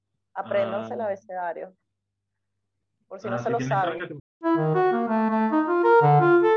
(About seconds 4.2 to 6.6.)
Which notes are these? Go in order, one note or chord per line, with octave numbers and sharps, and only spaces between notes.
E4
D#3
F#4
A#3
A3
A3
D#4
F4
A#4
D3
F4
A4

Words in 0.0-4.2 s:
apréndanse el Ah. abecedario. Por si Ah, no sí, se lo saben.